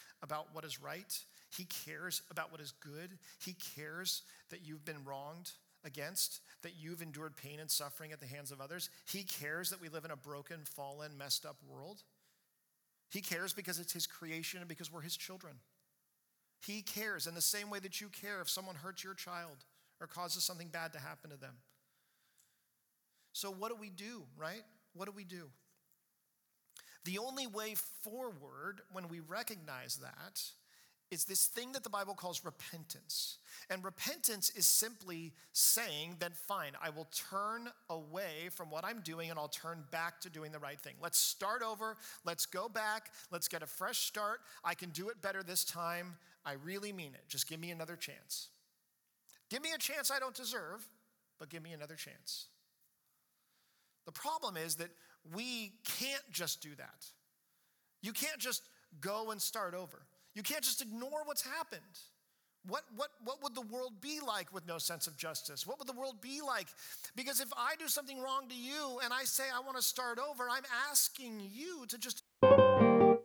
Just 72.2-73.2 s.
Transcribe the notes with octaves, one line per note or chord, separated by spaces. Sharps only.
G2 C5
C#5
C5
D#3 G3 A#3
G4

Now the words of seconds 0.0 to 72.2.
about what is right, He cares about what is good, He cares that you've been wronged against, that you've endured pain and suffering at the hands of others. He cares that we live in a broken, fallen, messed up world. He cares because it's His creation and because we're His children. He cares in the same way that you care if someone hurts your child or causes something bad to happen to them. So, what do we do, right? What do we do? The only way forward when we recognize that is this thing that the Bible calls repentance. And repentance is simply saying, then fine, I will turn away from what I'm doing and I'll turn back to doing the right thing. Let's start over. Let's go back. Let's get a fresh start. I can do it better this time. I really mean it. Just give me another chance. Give me a chance I don't deserve, but give me another chance. The problem is that we can't just do that. You can't just go and start over. You can't just ignore what's happened. What, what, what would the world be like with no sense of justice? What would the world be like? Because if I do something wrong to you and I say I want to start over, I'm asking you to just